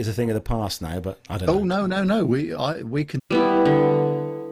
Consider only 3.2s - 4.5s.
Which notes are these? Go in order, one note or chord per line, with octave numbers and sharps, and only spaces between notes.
G3 B3 E4
D3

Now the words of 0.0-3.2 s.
it's a thing of the past now. But I don't. Oh know. no, no, no! We I, we can